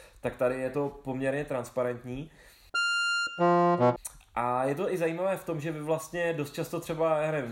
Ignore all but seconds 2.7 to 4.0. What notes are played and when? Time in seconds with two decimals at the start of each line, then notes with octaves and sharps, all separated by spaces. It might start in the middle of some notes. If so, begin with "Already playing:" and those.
2.75 F6
3.39 F3
3.79 B2